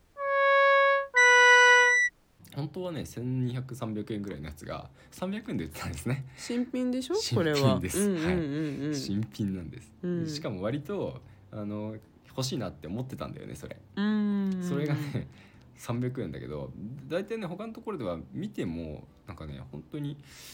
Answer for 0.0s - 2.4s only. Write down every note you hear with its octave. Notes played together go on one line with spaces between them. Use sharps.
C#5
B4 B6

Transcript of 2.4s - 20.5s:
本当はね1200300円ぐらいのやつが300円で売ってたんですね。新品でしょ？新これは。新品なんです、うん。しかも割とあの欲しいなって思ってたんだよねそれ、うん。それがね 300円だけだ 大体ね他のところでは見てもなんかね本当に